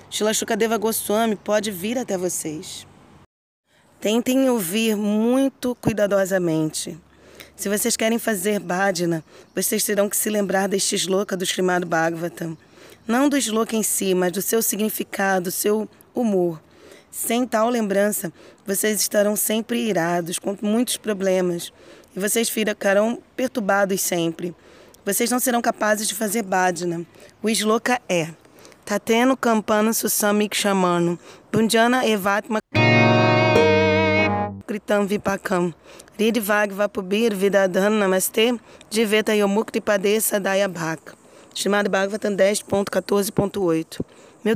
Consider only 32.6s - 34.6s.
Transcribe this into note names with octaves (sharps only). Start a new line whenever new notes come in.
A#2 C#3 E3 F#3 A#3 D#4
G2 A#4
A#2 G#3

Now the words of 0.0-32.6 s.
Shila Shukadeva Goswami pode vir até vocês. Tentem ouvir muito cuidadosamente. Se vocês querem fazer bhajana, vocês terão que se lembrar deste sloka do Srimad Bhagavatam. Não do sloka em si, mas do seu significado, do seu humor. Sem tal lembrança, vocês estarão sempre irados, com muitos problemas, e vocês ficarão perturbados sempre. Vocês não serão capazes de fazer bhajana. O sloka é Tateno Kampana Susamik Shamano, Bunjana Evatma